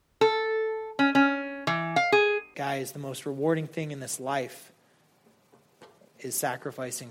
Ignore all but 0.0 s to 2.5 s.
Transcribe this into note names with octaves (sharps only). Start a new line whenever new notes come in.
A4
C#4
C#4
E3
F5
G#4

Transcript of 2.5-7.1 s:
Guys, the most rewarding thing in this life is sacrificing